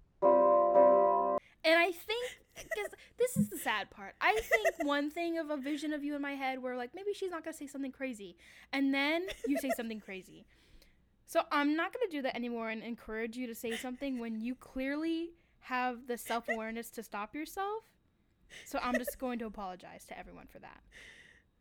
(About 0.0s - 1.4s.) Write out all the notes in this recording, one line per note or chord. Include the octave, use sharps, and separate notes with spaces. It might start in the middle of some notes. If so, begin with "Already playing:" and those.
G3 C4 F4
G3 C4 F4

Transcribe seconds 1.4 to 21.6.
And I think because this is the sad part. I think one thing of a vision of you in my head where like maybe she's not gonna say something crazy, and then you say something crazy. So I'm not gonna do that anymore and encourage you to say something when you clearly have the self awareness to stop yourself. So I'm just going to apologize to everyone for that.